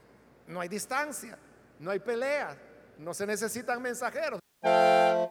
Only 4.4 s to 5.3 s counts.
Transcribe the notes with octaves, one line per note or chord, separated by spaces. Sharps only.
F3 A3 A4 F5 G5